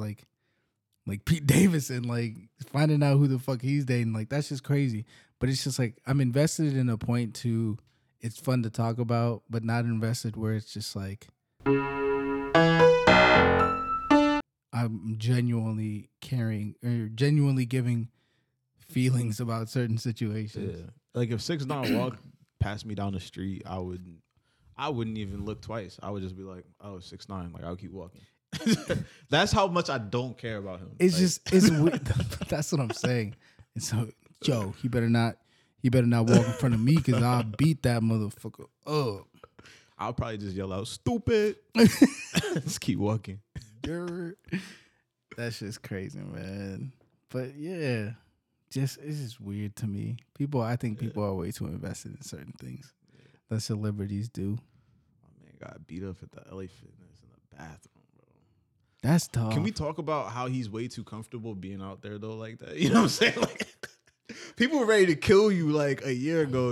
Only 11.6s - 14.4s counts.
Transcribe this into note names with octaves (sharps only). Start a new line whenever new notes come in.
C#3
E3
B4
B1
F1
E6
D4